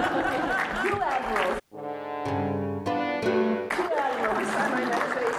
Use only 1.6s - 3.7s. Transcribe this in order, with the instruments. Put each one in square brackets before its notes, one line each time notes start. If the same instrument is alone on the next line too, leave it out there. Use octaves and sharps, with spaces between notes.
[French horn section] G#2 D3
[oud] G2 C#3
[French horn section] E2 B3 D4 [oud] F4 B4
[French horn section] G2 [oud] A3 F#4